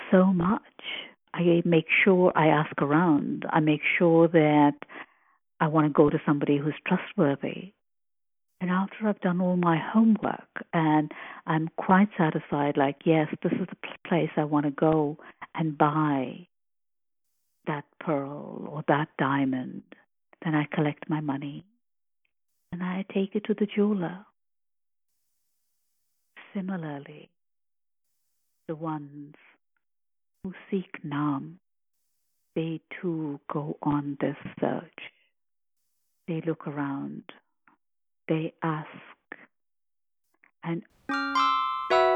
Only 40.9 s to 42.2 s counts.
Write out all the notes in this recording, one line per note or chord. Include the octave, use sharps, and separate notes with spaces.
C#4 D6 F6
C6 D6 E6
F#4 B4 E5 F#5 B5 E6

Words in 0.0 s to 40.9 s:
so much. I make sure I ask around. I make sure that I want to go to somebody who's trustworthy. And after I've done all my homework and I'm quite satisfied, like, yes, this is the place I want to go and buy that pearl or that diamond, then I collect my money and I take it to the jeweler. Similarly, the ones who seek Nam, they too go on this search. They look around, they ask, and